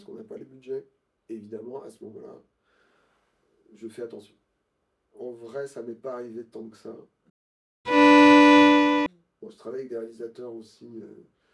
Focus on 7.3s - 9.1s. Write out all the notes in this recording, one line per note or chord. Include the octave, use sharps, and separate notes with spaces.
D4 B4